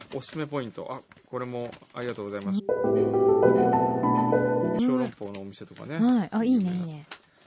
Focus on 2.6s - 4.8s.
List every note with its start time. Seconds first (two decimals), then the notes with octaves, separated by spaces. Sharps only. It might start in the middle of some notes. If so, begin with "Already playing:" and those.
Already playing: G3
2.69 B4
2.84 A2 G3 C4 E4 G4
2.98 F#4
3.13 G4
3.28 A4
3.43 B2 F#3 A3 C4 E4 B4
3.58 F#5
3.73 A5
4.03 B2 A3 D4 B5
4.18 A5
4.32 B4
4.62 F#3 A3 E4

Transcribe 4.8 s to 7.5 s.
うん小籠包のお店とかね。はい。あ、いいね、いいね。